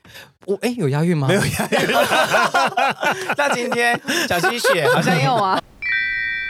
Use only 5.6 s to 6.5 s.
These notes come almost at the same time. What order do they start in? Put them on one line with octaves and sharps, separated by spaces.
D7 B6 A#6 G6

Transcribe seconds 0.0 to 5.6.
我哎，有押韵吗？没有押韵。那今天小积雪好像没有啊？